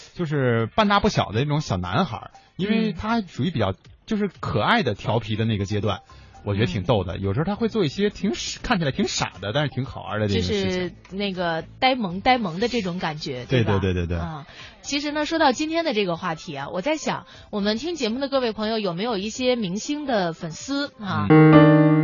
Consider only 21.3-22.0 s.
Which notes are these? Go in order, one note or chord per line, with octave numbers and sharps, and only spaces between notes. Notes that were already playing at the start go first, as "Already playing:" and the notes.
Already playing: D#3 A4
D4